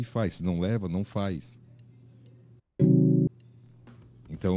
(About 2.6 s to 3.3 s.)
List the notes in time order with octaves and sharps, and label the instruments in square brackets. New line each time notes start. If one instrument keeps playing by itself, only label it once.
[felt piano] C3 D#3 F#3